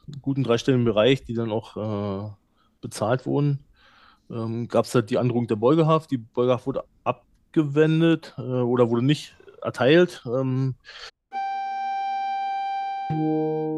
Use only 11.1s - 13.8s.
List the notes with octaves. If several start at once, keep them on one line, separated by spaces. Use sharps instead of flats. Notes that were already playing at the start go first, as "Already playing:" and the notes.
G5
D#3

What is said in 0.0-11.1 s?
guten dreistelligen Bereich, die dann auch äh, bezahlt wurden. Ähm, Gab es halt die Androhung der Beugehaft. Die Beugehaft wurde abgewendet äh, oder wurde nicht erteilt. Ähm,